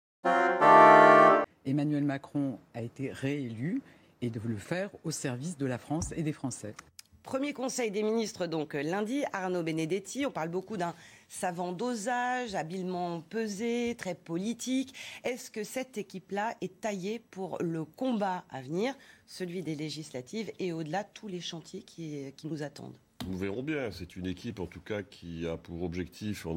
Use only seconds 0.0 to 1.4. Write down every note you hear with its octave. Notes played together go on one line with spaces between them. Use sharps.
F#3 C4 F4
D#3 A3 D4 F4 G4 A4